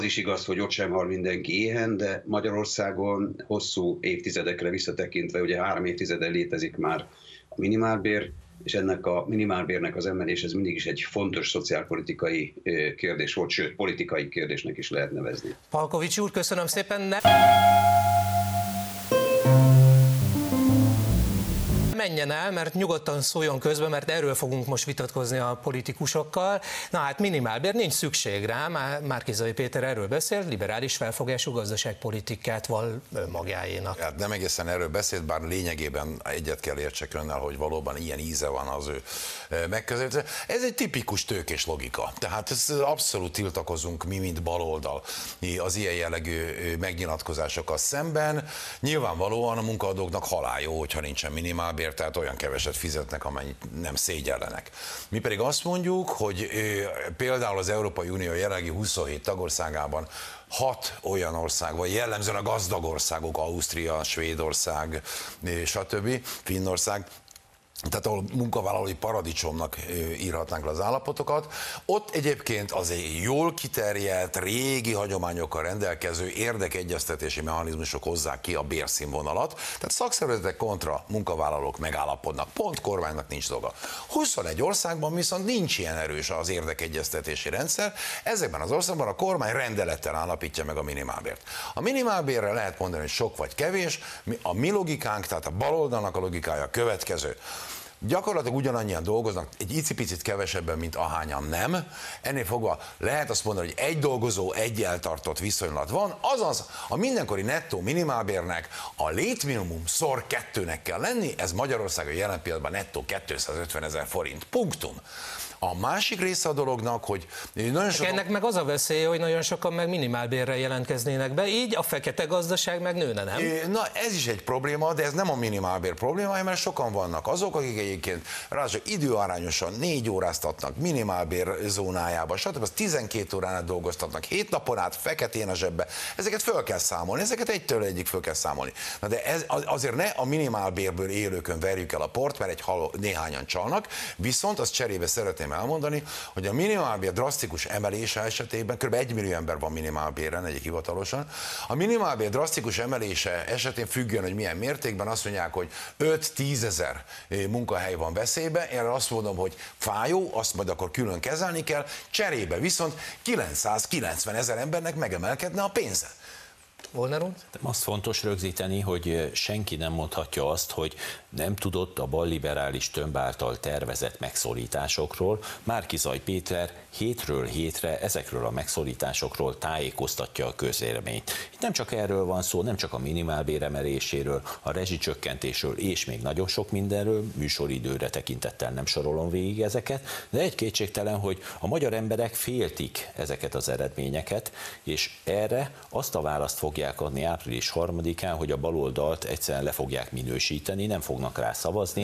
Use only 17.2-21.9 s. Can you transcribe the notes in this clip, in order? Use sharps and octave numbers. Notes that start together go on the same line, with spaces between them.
G2 F5 G#5
C5
C3
G2
D4
C4
A2
A2
A#1
G2
D1
G#1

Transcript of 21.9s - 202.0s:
menjen el, mert nyugodtan szóljon közben, mert erről fogunk most vitatkozni a politikusokkal. Na hát minimálbér, nincs szükség rá, már Márkizai Péter erről beszél, liberális felfogású gazdaságpolitikát val magáénak. Hát nem egészen erről beszélt, bár lényegében egyet kell értsek önnel, hogy valóban ilyen íze van az ő megközelítése. Ez egy tipikus tőkés logika. Tehát ez abszolút abszolút tiltakozunk mi, mint baloldal az ilyen jellegű megnyilatkozásokkal szemben. Nyilvánvalóan a munkaadóknak halál jó, hogyha nincsen minimálbér, tehát olyan keveset fizetnek, amennyit nem szégyellenek. Mi pedig azt mondjuk, hogy például az Európai Unió jelenlegi 27 tagországában hat olyan ország, vagy jellemzően a gazdag országok, Ausztria, Svédország, stb., Finnország, tehát ahol munkavállalói paradicsomnak írhatnánk le az állapotokat. Ott egyébként az egy jól kiterjedt, régi hagyományokkal rendelkező érdekegyeztetési mechanizmusok hozzák ki a bérszínvonalat, tehát szakszervezetek kontra munkavállalók megállapodnak, pont kormánynak nincs dolga. 21 országban viszont nincs ilyen erős az érdekegyeztetési rendszer, ezekben az országban a kormány rendelettel állapítja meg a minimálbért. A minimálbérre lehet mondani, hogy sok vagy kevés, a mi logikánk, tehát a baloldalnak a logikája a következő gyakorlatilag ugyanannyian dolgoznak, egy icipicit kevesebben, mint ahányan nem. Ennél fogva lehet azt mondani, hogy egy dolgozó, egy eltartott viszonylat van, azaz a mindenkori nettó minimálbérnek a létminimum szor kettőnek kell lenni, ez Magyarországon jelen pillanatban nettó 250 ezer forint. Punktum. A másik része a dolognak, hogy nagyon sokan... Ennek meg az a veszély, hogy nagyon sokan meg minimálbérre jelentkeznének be, így a fekete gazdaság meg nőne, nem? Na ez is egy probléma, de ez nem a minimálbér probléma, mert sokan vannak azok, akik egyébként ráadásul időarányosan négy óráztatnak minimálbér zónájába, stb. Az 12 órán át dolgoztatnak, hét napon át feketén a zsebbe. Ezeket föl kell számolni, ezeket egytől egyik föl kell számolni. Na de ez, azért ne a minimálbérből élőkön verjük el a port, mert egy haló, néhányan csalnak, viszont azt cserébe szeretném elmondani, hogy a minimálbér drasztikus emelése esetében, kb. 1 millió ember van minimálbéren egyik hivatalosan, a minimálbér drasztikus emelése esetén függően, hogy milyen mértékben azt mondják, hogy 5-10 ezer munkahely van veszélybe, én azt mondom, hogy fájó, azt majd akkor külön kezelni kell, cserébe viszont 990 ezer embernek megemelkedne a pénze. Volna úr? Azt fontos rögzíteni, hogy senki nem mondhatja azt, hogy nem tudott a balliberális tömb által tervezett megszorításokról. Márkizaj Péter hétről hétre ezekről a megszorításokról tájékoztatja a közéleményt. Itt nem csak erről van szó, nem csak a minimálbéremeléséről, a rezsicsökkentésről és még nagyon sok mindenről, műsoridőre tekintettel nem sorolom végig ezeket, de egy kétségtelen, hogy a magyar emberek féltik ezeket az eredményeket, és erre azt a választ fogják adni április harmadikán, hogy a baloldalt egyszerűen le fogják minősíteni, nem fognak rá szavazni.